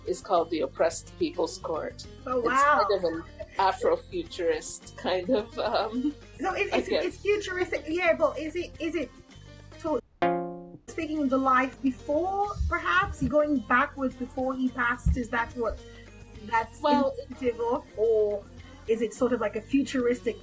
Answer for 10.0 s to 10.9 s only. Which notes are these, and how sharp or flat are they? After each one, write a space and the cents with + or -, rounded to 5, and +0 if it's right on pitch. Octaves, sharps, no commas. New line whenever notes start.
F3 +0 C#4 +0 F4 +0